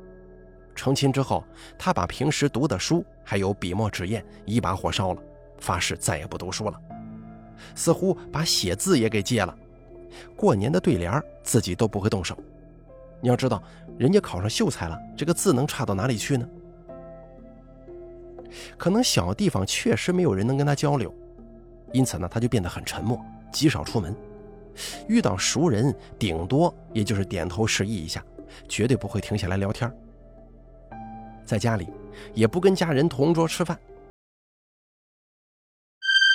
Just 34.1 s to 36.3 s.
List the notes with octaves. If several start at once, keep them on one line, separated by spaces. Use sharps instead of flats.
G6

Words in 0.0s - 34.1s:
成亲之后，他把平时读的书还有笔墨纸砚一把火烧了，发誓再也不读书了，似乎把写字也给戒了。过年的对联自己都不会动手。你要知道，人家考上秀才了，这个字能差到哪里去呢？可能小地方确实没有人能跟他交流，因此呢，他就变得很沉默，极少出门。遇到熟人，顶多也就是点头示意一下，绝对不会停下来聊天。在家里，也不跟家人同桌吃饭，